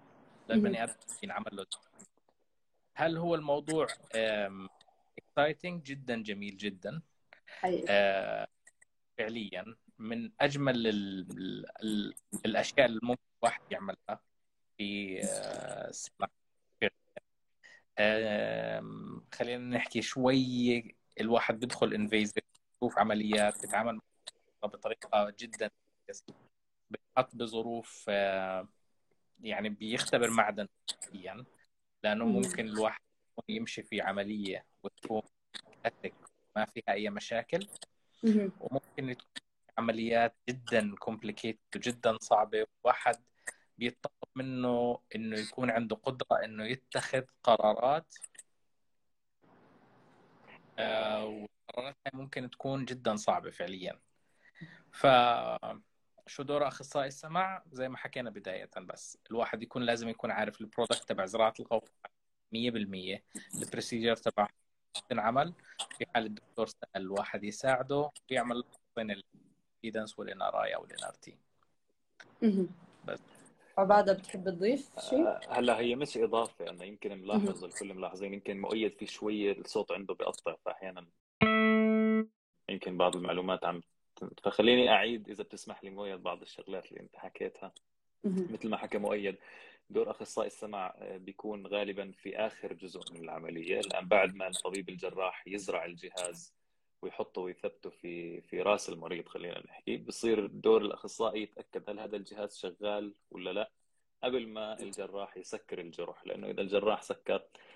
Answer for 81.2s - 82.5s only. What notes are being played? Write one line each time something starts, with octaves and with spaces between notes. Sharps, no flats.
A3 E5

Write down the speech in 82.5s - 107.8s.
يمكن بعض المعلومات عم فخليني أعيد إذا بتسمح لي مؤيد بعض الشغلات اللي أنت حكيتها. مثل ما حكى مؤيد دور أخصائي السمع آه، بيكون غالبا في آخر جزء من العملية لأن بعد ما الطبيب الجراح يزرع الجهاز ويحطه ويثبته في في رأس المريض خلينا نحكي بصير دور الأخصائي يتأكد هل هذا الجهاز شغال ولا لا قبل ما الجراح يسكر الجرح لأنه إذا الجراح سكر